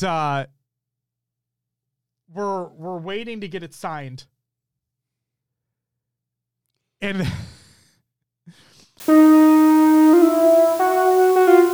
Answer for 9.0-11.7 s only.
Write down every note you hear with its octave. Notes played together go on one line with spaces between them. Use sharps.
D#4
F4
E4
F#4
F#4
F4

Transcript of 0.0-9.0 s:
uh we're we're waiting to get it signed. And